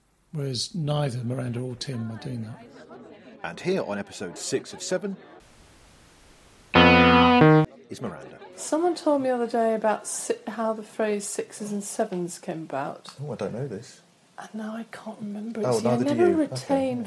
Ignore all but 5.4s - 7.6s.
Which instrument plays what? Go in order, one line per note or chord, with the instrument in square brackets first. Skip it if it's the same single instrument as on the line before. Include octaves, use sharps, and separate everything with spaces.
[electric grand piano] F2 [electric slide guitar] B3
[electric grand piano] D#3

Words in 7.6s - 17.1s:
is Miranda. Someone told me the other day about si- how the phrase sixes and sevens came about, Oh, I don't know this. and now I can't remember it. Oh, See, I neither do never you. Okay, retain yeah.